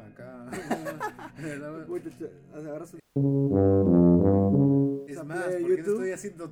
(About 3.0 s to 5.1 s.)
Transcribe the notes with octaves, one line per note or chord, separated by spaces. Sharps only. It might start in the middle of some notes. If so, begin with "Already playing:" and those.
C#3
G2
F2
G2
C#3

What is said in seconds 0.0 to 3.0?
de acá. Agarras un